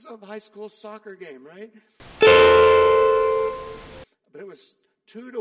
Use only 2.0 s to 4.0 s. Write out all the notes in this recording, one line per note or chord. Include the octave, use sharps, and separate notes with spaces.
A4 A#4 C5